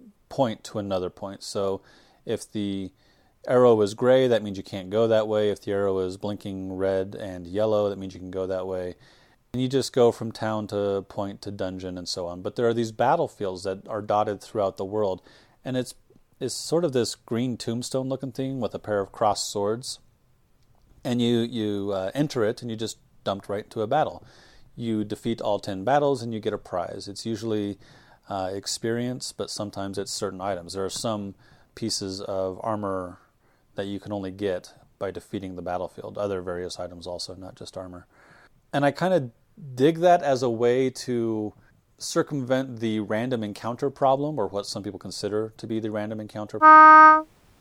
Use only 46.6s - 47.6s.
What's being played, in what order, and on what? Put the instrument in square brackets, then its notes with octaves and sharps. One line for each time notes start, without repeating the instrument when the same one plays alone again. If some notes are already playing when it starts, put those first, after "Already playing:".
[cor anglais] D#4